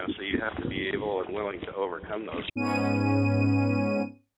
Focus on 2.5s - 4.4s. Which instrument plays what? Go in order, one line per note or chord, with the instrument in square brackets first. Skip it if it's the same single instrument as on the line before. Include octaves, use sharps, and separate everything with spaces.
[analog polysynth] G#2 B3 C#4 D#7